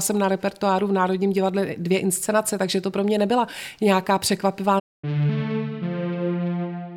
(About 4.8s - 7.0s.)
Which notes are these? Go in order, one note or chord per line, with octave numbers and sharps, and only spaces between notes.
D3
A3
F3